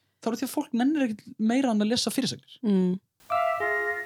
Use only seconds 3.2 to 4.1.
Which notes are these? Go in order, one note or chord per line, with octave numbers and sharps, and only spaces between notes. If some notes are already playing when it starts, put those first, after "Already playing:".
E5 F5 D6 E6
F4 G#4 A#6